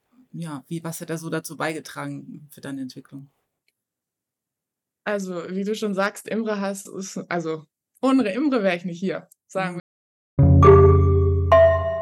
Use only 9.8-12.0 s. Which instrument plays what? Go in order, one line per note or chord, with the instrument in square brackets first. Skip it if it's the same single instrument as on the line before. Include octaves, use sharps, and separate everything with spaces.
[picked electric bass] F2 C#3
[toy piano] G4 G#4 D6
E5 C6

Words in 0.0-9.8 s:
ja wie was hat er so dazu beigetragen für deine Entwicklung? Also, wie du schon sagst, Imre hast, ist, also ohne Imre wäre ich nicht hier, sagen mhm.